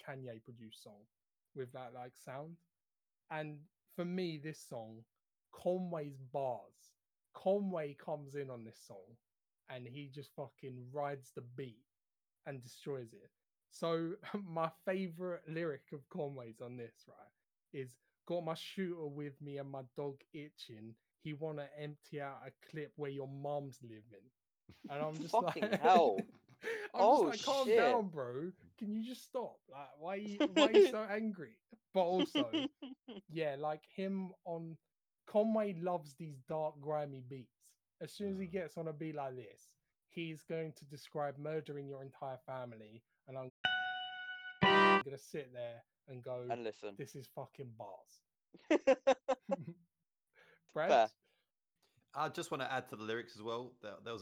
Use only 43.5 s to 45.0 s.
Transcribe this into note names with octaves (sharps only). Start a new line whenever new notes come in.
F#5
G3 D#4 F4 G4 B4 B5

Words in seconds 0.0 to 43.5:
Kanye produced song with that like sound. And for me, this song, Conway's bars. Conway comes in on this song and he just fucking rides the beat and destroys it. So my favorite lyric of Conway's on this, right, is got my shooter with me and my dog itching. He wanna empty out a clip where your mom's living. And I'm just Fucking like hell. I'm Oh, just like, calm shit. down, bro. Can you just stop? Like, why are you, why are you so angry? But also, yeah, like him on Conway loves these dark, grimy beats. As soon as he Mm. gets on a beat like this, he's going to describe murdering your entire family, and I'm